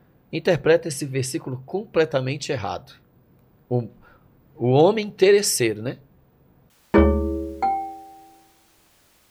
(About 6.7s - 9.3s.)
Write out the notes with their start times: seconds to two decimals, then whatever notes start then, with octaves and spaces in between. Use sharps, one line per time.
6.94 D2 G#3 E4 G#4 C#5
7.62 G5